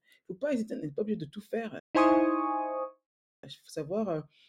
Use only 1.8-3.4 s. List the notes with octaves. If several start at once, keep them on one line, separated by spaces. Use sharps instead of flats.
D#4 E4 C5 G#5 C#6 D#6